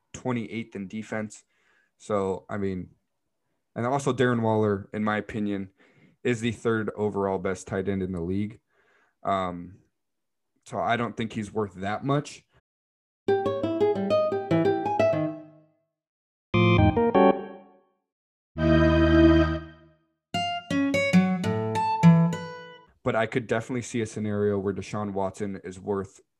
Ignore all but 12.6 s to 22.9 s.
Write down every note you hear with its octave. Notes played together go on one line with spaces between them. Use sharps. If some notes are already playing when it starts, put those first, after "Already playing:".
G4
C#5
E4
G#4
G3
D#5
G4
E3
G4
G#5
E5
D#3
A2 F3 C6 D6 D#6
E2 G#2 D#4 G5
A#3 A#4
G3 C#4 F#4 A4 C#5 G5
D#2 E4 D#5 G6
F5
C#4
C#5
F#3
A2
A5
E3
B4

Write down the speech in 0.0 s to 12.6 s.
28th in defense. So, I mean, and also Darren Waller, in my opinion, is the third overall best tight end in the league. Um, so I don't think he's worth that much,